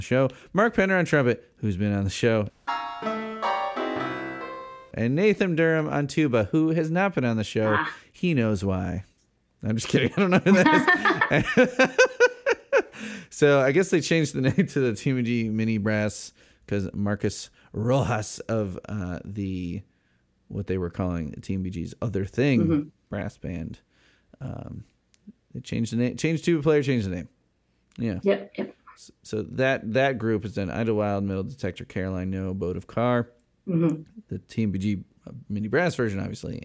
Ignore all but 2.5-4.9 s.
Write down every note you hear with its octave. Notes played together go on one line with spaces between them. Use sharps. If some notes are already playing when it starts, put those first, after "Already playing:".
F5 G#5 A#5 C#6 E6
A3 E5
C#5 D5 G5 A#5 B5 C#6
C4 D#4 E4 F#4 G#4
C2 E4
C5